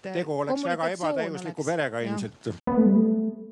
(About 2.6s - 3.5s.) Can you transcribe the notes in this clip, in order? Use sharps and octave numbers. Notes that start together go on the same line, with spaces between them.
B3
A3
G3
A3